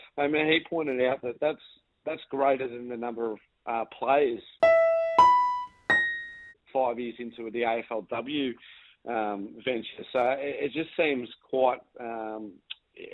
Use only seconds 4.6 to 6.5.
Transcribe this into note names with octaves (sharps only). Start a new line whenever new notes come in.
E5
B5
A#6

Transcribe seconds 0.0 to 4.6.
I mean, he pointed out that that's that's greater than the number of uh, players